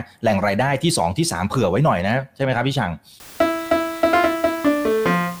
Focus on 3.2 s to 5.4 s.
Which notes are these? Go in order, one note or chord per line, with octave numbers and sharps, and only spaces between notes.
E4
E4
E4
F4
E4
E4
D4
A3
F3